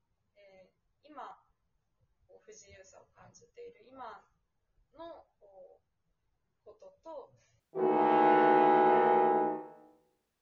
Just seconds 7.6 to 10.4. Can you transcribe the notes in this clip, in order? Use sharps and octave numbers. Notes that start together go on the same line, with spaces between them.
D#2 D#3 E3 A3 F#4